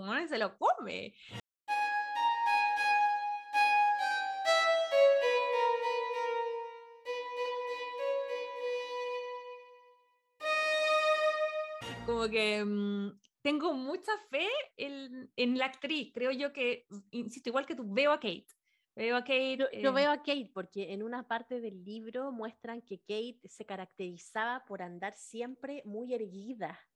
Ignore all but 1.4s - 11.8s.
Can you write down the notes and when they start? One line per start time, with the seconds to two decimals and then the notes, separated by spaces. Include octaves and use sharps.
1.69 G#5
2.16 A#5
2.46 G#5
2.77 G#5
3.54 G#5
3.99 G5
4.46 E5
4.92 C#5
5.22 B4
5.53 A#4
5.83 B4
6.14 A#4
7.06 B4
7.37 B4
7.67 B4
7.98 C#5
8.29 B4
8.60 B4
10.43 D#5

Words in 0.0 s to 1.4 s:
y se lo come.